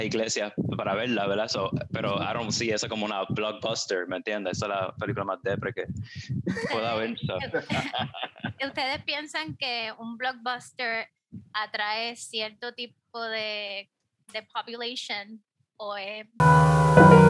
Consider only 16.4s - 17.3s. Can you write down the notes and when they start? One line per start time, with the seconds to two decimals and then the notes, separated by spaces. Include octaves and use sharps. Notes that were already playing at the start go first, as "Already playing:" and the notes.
Already playing: D#2 C#3 B4
16.97 F#2 D#3 B4
17.11 A#4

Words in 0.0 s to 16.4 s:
iglesias para verla, ¿verdad? So, pero I don't see eso como una blockbuster, ¿me entiendes? Esa es la película más depre que pueda haber. ¿Ustedes piensan que un blockbuster atrae cierto tipo de, de population o es